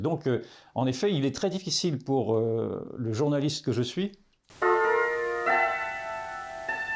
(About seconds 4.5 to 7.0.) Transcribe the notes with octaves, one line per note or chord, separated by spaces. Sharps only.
F4 A4 D#5
A#4
E5 F#5 G5 A5
A5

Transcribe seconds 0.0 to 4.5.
Et donc, euh, en effet, il est très difficile pour euh, le journaliste que je suis